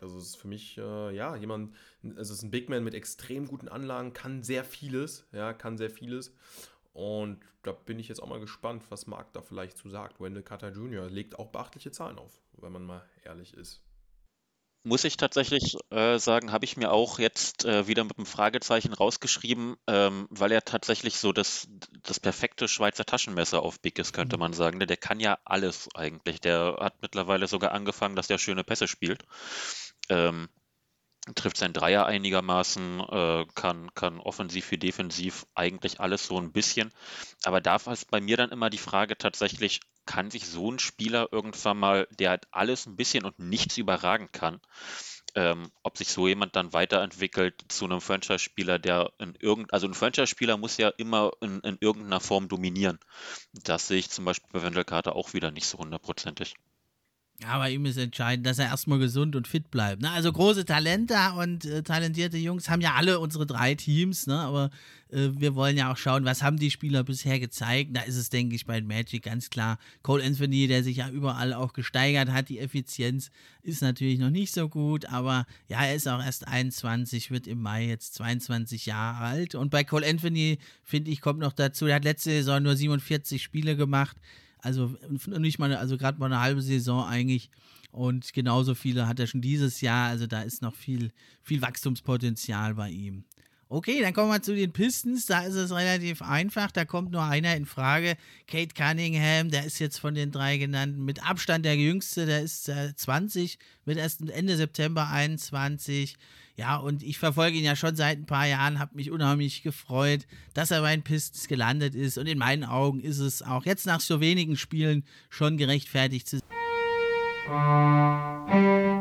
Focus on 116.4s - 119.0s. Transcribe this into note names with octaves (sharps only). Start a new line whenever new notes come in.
A#4
D3
G3